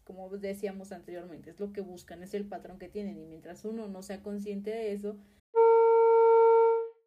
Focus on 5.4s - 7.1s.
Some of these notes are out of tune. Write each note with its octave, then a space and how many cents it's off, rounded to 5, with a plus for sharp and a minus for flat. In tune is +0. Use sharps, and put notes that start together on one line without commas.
A#4 -35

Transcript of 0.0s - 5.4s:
como decíamos anteriormente, es lo que buscan, es el patrón que tienen. Y mientras uno no sea consciente de eso,